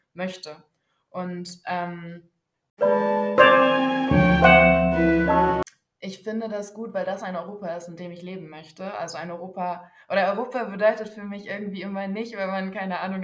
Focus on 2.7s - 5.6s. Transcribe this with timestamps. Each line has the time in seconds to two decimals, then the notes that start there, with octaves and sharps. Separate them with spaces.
2.81 G#3 B4 D5 A5 B5
3.38 C4 C5 D5 G#5 E6 G#6 F7
4.11 D2 F3 C#5 G5
4.42 C4 C5 E5 F#5 E7
4.94 E4 B4
5.28 C#4 F#4 D#5 A5 E6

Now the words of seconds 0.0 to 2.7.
möchte. Und ähm,